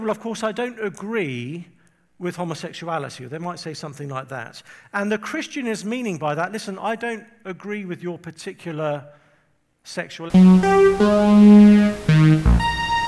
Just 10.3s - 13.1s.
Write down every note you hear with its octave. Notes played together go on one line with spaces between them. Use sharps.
F#3
G4
G#3
D#3
A#1
A#5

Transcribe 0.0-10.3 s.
Well, of course, I don't agree with homosexuality, or they might say something like that. And the Christian is meaning by that, listen, I don't agree with your particular sexual